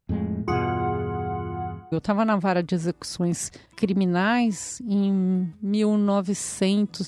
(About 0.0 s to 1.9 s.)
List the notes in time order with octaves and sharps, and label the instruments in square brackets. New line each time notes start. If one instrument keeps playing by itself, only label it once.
[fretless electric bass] F2 A2 G#3
[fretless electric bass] E2 G2 B2 [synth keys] F4 G#4 F#5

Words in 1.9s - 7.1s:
Eu estava na vara de execuções criminais em 1900.